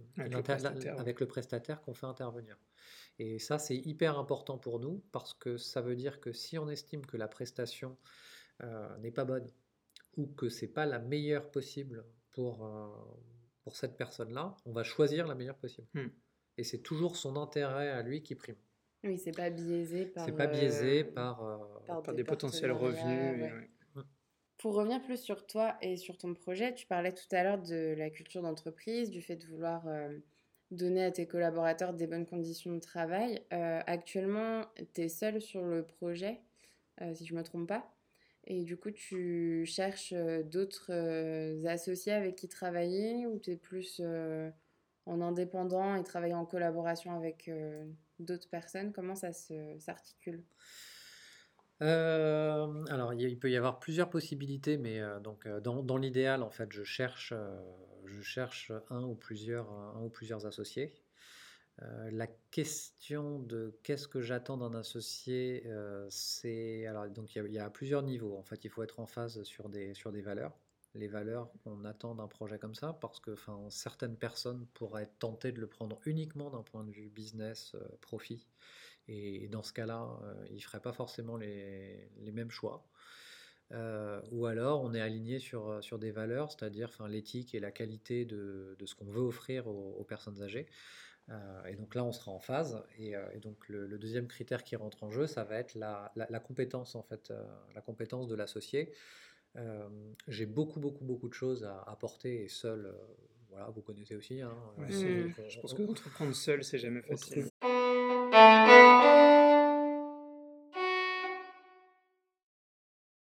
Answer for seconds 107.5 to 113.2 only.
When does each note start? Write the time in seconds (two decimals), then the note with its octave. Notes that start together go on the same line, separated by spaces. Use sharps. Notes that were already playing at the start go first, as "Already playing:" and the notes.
107.62 B3
108.32 A3
108.66 B3
109.01 D4
110.75 F#4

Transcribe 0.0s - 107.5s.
avec, le prestataire, qu'on fait intervenir. Et ça, c'est hyper important pour nous parce que ça veut dire que si on estime que la prestation euh, n'est pas bonne ou que c'est pas la meilleure possible pour, euh, pour cette personne-là, on va choisir la meilleure possible. Hmm. Et c'est toujours son intérêt à lui qui prime. Oui, c'est pas biaisé par. C'est pas biaisé par, par, des, potentiels revenus. Pour revenir plus sur toi et sur ton projet, tu parlais tout à l'heure de la culture d'entreprise, du fait de vouloir euh, donner à tes collaborateurs des bonnes conditions de travail. Euh, actuellement, tu es seul sur le projet, euh, si je ne me trompe pas. Et du coup, tu cherches d'autres associés avec qui travailler ou tu es plus en indépendant et travailler en collaboration avec d'autres personnes? Comment ça s'articule? Euh, alors, il peut y avoir plusieurs possibilités, mais euh, donc euh, dans, l'idéal, en fait, je cherche, je cherche un ou plusieurs, un ou plusieurs associés. la question de qu'est-ce que j'attends d'un associé, c'est alors donc il y, a, plusieurs niveaux. En fait, il faut être en phase sur des sur des valeurs les valeurs qu'on attend d'un projet comme ça, parce que enfin, certaines personnes pourraient être tentées de le prendre uniquement d'un point de vue business, euh, profit, et dans ce cas-là, euh, ils ne feraient pas forcément les, mêmes choix. Euh, ou alors on est aligné sur, sur des valeurs, c'est-à-dire enfin, l'éthique et la qualité de, ce qu'on veut offrir aux, personnes âgées. et donc là, on sera en phase. Et, donc le, deuxième critère qui rentre en jeu, ça va être la, la compétence en fait, la compétence de l'associé. Euh, j'ai beaucoup, beaucoup, beaucoup de choses à apporter et seul, euh, voilà, vous connaissez aussi. Hein, euh, je pense qu'entreprendre seul, c'est jamais facile.